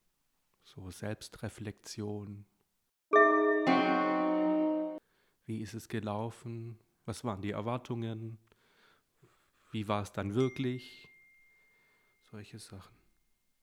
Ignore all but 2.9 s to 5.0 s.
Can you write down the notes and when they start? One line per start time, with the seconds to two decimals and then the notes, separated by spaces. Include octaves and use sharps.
3.13 D#4 G#4 E5
3.67 F#3 C4 F#4